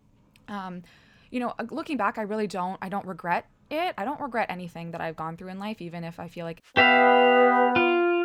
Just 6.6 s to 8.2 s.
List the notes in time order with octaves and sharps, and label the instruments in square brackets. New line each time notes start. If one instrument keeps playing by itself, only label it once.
[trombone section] B3 [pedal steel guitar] G4 E5 F5 [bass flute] B4
[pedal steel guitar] F4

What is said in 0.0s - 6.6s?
um, you know, looking back, I really don't, I don't regret it. I don't regret anything that I've gone through in life, even if I feel like